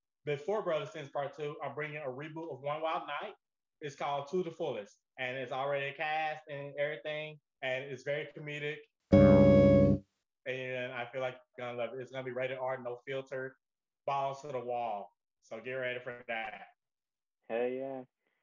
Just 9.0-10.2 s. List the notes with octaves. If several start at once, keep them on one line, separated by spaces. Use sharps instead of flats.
C#2 G2 C#5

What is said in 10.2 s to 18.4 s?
And I feel like you're gonna love it. It's gonna be rated R, no filter, balls to the wall. So get ready for that. Hell yeah!